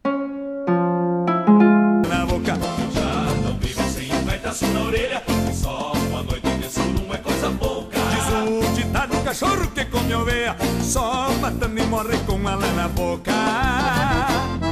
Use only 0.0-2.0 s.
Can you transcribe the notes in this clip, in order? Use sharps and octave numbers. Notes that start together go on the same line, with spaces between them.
C#4
F3
E4
G#3
F4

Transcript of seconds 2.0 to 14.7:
na boca. Eu já não vivo sem um gaitaço na orelha. E só uma noite de surungo é coisa pouca. Diz o ditado cachorro que come oveia. Só matando e morre com a lã na boca.